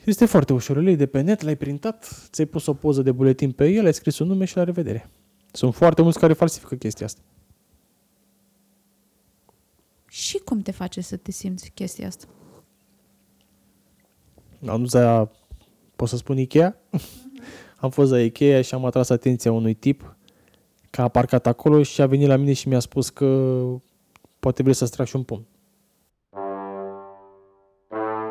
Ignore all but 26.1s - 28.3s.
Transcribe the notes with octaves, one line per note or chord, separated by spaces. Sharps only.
G2
A2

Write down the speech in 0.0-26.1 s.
Este foarte ușor. Îl de pe net, l-ai printat, ți-ai pus o poză de buletin pe el, ai scris un nume și la revedere. Sunt foarte mulți care falsifică chestia asta. Și cum te face să te simți chestia asta? Am dus la, pot să spun Ikea? am fost la Ikea și am atras atenția unui tip că a parcat acolo și a venit la mine și mi-a spus că poate vrei să-ți tragi un pumn.